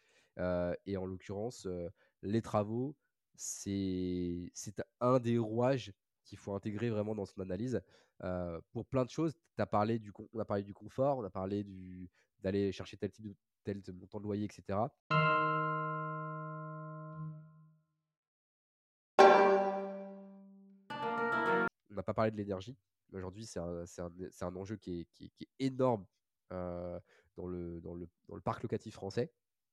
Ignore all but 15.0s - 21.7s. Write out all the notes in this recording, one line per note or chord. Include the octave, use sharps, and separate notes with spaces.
D#3 D#5 C6 E6 F6
G3 G4
D4
A#3
A#4
E4 A#4
F#3 A#3 A#4 D5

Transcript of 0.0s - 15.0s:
Et en l'occurrence, les travaux, c'est un des rouages qu'il faut intégrer vraiment dans son analyse euh, pour plein de choses. As parlé du, on a parlé du confort, on a parlé d'aller chercher tel type de tel montant de loyer, etc.